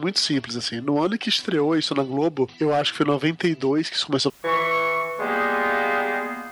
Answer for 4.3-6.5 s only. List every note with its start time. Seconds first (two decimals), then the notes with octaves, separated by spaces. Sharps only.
4.43 E3 C#6
5.19 G3 G#3 A#3 B3 D#4 F4